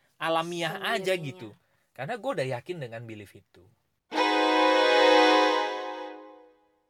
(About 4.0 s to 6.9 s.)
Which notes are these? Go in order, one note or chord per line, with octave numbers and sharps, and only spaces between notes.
D#4 F#4 G#4 B4 C5